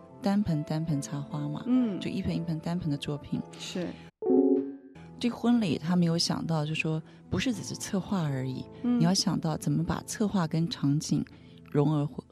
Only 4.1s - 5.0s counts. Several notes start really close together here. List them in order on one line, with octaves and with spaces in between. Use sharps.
A4 F#4 C4 G#4 C#4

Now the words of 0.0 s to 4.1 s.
单盆单盆插花嘛，嗯就一盆一盆单盆的作品。是，